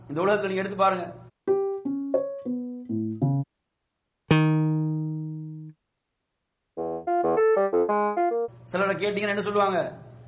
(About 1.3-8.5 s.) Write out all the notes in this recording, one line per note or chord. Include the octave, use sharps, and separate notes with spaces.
G4
C#4
C#5
B3
A2
C#3
D#3
E2
F4
E2
A4
G3
F2
G#3
F4
A#3